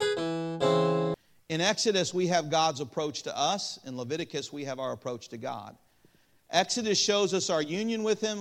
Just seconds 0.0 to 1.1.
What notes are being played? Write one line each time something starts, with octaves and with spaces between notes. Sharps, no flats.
G#4 B4
E3
C#3 E3 C4